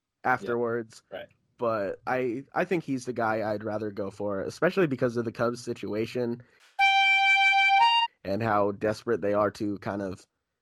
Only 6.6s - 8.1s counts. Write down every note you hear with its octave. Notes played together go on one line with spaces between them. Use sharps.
G5
A#5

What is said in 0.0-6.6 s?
afterwards. right. But I, I think he's the guy I'd rather go for, especially because of the Cubs situation